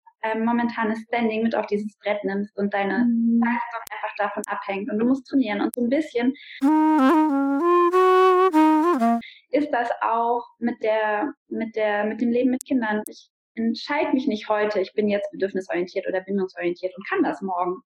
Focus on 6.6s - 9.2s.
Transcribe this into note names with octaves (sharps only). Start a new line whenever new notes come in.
C#4
D#4
C4
F4
D#4
C#4
F4
F#4
D#4
F4
C4
A#3